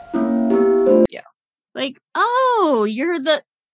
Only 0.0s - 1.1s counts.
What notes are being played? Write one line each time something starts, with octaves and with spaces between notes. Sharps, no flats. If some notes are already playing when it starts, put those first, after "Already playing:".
Already playing: F5
A#3 C#4 E4
B3 E4 G4
A3 D4 F4 C5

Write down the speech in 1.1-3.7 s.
Yeah. Like, oh, you're the